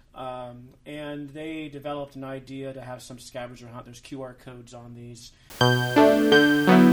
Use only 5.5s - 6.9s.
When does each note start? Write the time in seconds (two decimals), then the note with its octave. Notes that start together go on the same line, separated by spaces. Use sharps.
5.61 B2 G6
5.96 A3 D4
6.32 D3 G6
6.67 F#3 B3 E4